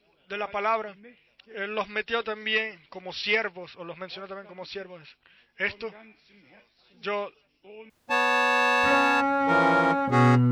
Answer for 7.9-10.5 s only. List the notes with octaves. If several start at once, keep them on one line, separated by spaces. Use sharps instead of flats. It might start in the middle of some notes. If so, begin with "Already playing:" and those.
B3 C#5 A5
C#4
E3 F3 A#4
B2 C#4 F#4 G#4